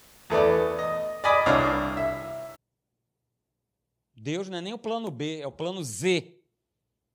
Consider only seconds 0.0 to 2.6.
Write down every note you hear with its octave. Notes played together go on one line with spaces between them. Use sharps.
E2 A3 B3 D5
D#5
D5 D#5 G#5 B5 D6 D#6
C2 D4 C#5 F5 D6 F6
E5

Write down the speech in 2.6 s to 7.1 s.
Deus não é nem o plano B, é o plano Z.